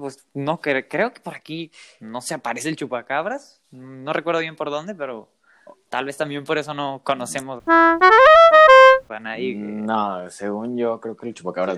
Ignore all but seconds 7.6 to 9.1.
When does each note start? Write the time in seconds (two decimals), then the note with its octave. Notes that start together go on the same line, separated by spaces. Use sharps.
7.69 E4
8.02 F#4
8.11 A4
8.19 C5
8.27 D#5
8.36 E5
8.52 D#5
8.68 C5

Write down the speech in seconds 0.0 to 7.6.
pues no cre- creo que por aquí no se aparece el chupacabras. No recuerdo bien por dónde, pero tal vez también por eso no conocemos